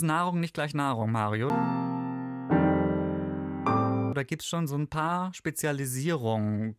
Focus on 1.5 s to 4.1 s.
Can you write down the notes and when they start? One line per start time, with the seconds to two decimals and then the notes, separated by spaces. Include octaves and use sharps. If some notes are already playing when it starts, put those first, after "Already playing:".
Already playing: C3 F3 A#3 A5
2.49 F2 D#3 G3 C4
3.66 A2 G3 C4 D6